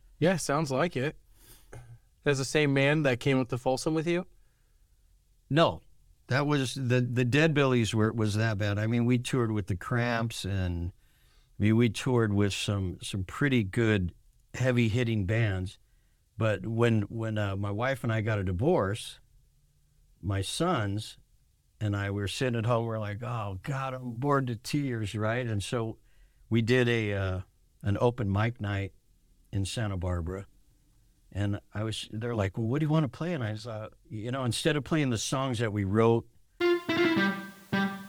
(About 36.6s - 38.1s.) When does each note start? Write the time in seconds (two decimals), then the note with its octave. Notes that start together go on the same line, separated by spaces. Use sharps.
36.61 F4
36.89 E4
36.97 F4
37.05 E4
37.17 G3
37.73 G3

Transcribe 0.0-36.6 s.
Yeah, sounds like it. That's the same man that came up to Folsom with you? No, that was the the Dead Billies were was that bad. I mean, we toured with the Cramps, and I mean, we toured with some some pretty good heavy hitting bands. But when when uh, my wife and I got a divorce, my sons and I were sitting at home. We're like, oh God, I'm bored to tears, right? And so we did a uh, an open mic night in Santa Barbara. And I was, they're like, well, what do you want to play? And I uh, you know, instead of playing the songs that we wrote